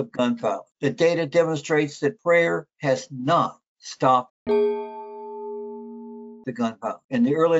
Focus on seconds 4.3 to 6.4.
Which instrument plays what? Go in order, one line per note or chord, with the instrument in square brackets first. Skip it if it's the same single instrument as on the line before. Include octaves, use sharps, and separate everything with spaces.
[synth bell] A#3 G#4 A5